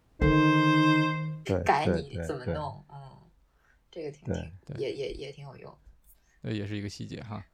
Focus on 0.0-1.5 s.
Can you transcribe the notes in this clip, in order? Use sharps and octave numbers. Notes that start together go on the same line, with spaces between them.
D3 D#3 D#4 C5